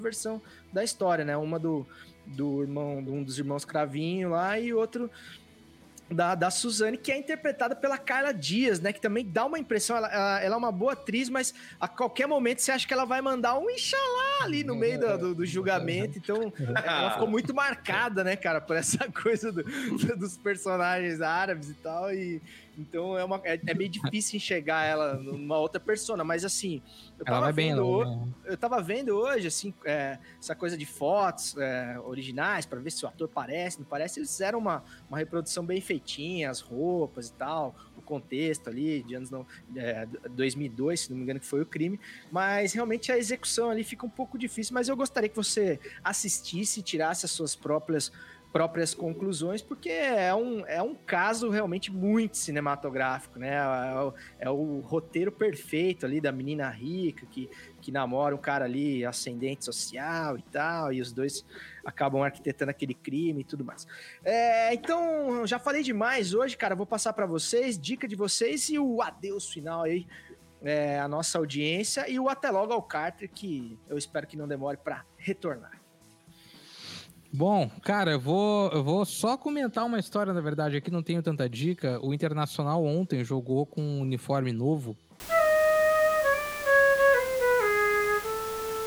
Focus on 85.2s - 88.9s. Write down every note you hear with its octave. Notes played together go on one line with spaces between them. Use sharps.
E5
D#5
C#5
D5
C#5
C#5
B4
C5
B4
G#4
A4